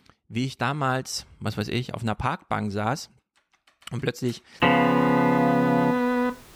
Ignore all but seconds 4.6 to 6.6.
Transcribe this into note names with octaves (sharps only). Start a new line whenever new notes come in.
C#3 F3 B3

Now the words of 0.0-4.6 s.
wie ich damals, was weiß ich, auf einer Parkbank saß und plötzlich